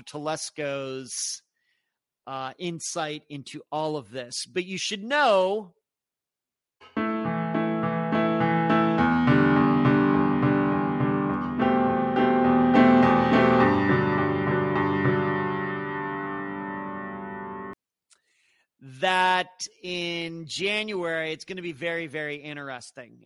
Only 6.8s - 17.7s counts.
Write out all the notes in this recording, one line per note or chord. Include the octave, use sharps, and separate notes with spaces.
A3 E4
E3
A3 E4
E3
A3 E4
E3
A3 E4
E2
D3 G3
E2
D3 G3
E2
D3 G3
E2
D3 G3
E2
B2 A3 C4 G4
E2
B2 A3 C4 G4
E2
B2 A3 C4 G4
E2
B2 A3 C4 G4
G2
D3 F#3
G2
D3 F#3
G2
D3 F#3